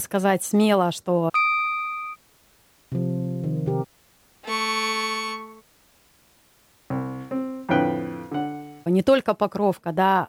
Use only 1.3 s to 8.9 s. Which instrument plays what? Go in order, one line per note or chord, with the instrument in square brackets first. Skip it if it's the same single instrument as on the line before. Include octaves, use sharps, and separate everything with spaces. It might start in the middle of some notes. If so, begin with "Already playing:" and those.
[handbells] D#6 D7
[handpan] C3 F3
D#3
C3 G4 A#4
[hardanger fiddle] A3 C#6
[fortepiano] C2
C4
F2 A2 D3 B4 G5 F#6
D3 F#5